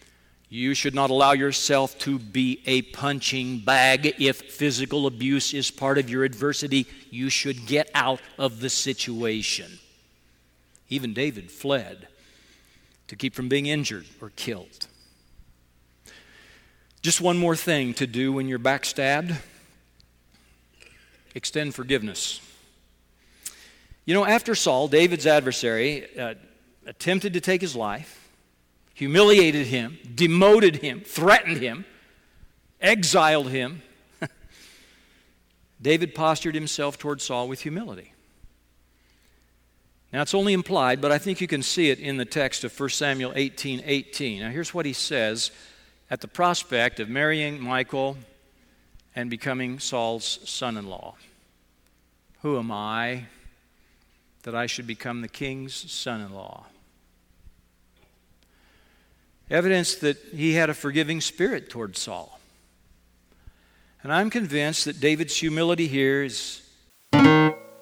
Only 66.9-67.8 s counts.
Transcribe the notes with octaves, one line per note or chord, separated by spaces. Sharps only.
D3
C#4
D#3